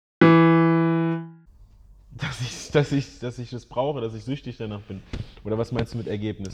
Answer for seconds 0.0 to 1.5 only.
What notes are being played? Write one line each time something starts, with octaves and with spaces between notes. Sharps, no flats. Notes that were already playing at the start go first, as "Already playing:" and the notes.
E3